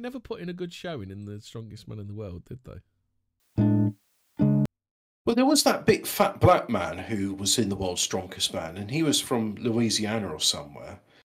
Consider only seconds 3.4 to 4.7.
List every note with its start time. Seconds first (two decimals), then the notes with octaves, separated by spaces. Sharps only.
3.58 A2 G#3 D4
4.39 C#3 G#3 D4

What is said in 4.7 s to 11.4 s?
Well, there was that big fat black man who was in the world's strongest man, and he was from Louisiana or somewhere.